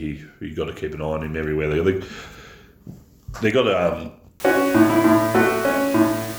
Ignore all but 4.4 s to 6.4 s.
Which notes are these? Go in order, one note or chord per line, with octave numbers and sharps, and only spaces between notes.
C#4 F#4
A2
E4
A2
A3 F#4
C#4
A2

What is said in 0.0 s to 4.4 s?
He you got to keep an eye on him everywhere. They they, they got um